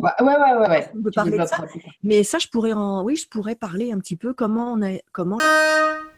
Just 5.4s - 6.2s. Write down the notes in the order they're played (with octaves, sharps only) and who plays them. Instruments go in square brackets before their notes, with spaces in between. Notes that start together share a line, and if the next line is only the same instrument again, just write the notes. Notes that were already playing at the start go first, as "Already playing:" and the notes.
Already playing: [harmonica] D#4 D#5